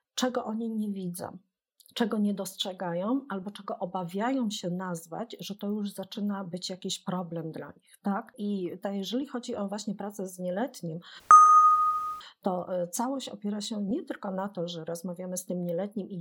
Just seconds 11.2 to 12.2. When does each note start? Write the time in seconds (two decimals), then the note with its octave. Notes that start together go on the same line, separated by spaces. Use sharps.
11.31 D#6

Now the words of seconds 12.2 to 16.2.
to e, całość opiera się nie tylko na to, że rozmawiamy z tym nieletnim i